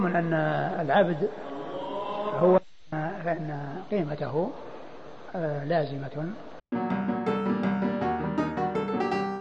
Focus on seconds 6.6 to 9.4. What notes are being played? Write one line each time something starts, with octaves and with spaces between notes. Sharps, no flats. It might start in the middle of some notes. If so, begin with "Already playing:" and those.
A#2 F#3
C2
A#2 F#3
C2 A4
A#2 G3
C2
A#2 G3
D#2 F#4
D#3 G3
D#2 D#4
D#3 G3 F#4
C2 A4
A4
A#2 F#3
G4
C2 G4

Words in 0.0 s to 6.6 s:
أن العبد هو فإن قيمته آه لازمة